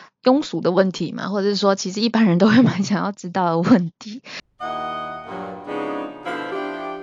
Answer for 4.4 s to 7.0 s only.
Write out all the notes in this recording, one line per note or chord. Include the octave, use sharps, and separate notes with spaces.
D#2 A#2 E4 D#5 F#5
G2 A#2 F#3
C#3 F3 G#3 B3 D4 D#4
B2 D3 F3 E4 C5
F3 D4 E4 G4